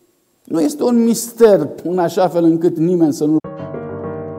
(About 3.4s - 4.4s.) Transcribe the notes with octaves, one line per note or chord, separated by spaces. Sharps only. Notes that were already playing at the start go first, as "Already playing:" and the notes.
D#3 C#5
G1
A#3
G2
D#3